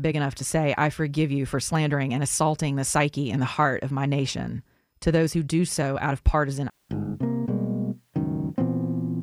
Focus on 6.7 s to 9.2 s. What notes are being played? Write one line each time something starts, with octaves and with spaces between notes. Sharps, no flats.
G1 G#2
C3 A#3
B2 G3 G#3 A#3
D#1 C#2 F#2 D#3
A#2 E3 B3 C4